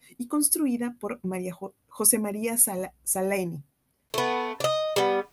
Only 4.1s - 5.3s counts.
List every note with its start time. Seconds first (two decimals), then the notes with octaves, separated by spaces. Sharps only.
4.14 A3 B3
4.60 D5 D#5
4.96 G3 B3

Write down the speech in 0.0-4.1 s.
y construida por María José María Saleni.